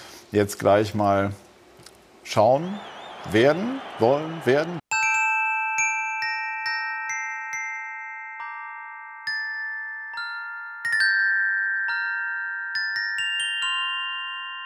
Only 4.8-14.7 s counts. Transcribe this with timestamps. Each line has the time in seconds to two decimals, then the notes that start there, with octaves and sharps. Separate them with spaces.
4.91 A5 E6 G6 E7
5.03 D7
5.14 E7
5.78 D7
6.22 A#6
6.66 A#5 E6 G6 A#6
7.10 C7
7.53 C7
8.40 A#5 D6 G6
9.27 A6
10.14 A#5 F6
10.85 A#6
10.93 A6
11.00 G6
11.88 A#5 F6
12.75 A6
12.96 A#6
13.18 F7
13.40 G7
13.62 C6 F6 F7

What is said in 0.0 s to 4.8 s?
jetzt gleich mal schauen werden, wollen, werden.